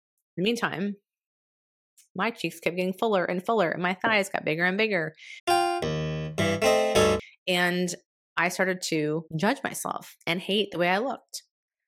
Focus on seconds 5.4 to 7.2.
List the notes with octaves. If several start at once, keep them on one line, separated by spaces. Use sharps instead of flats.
F4 G5
D#2
G2 E3
A3 C4 D#5
D2 G2 D#4 A4 C#5 G#5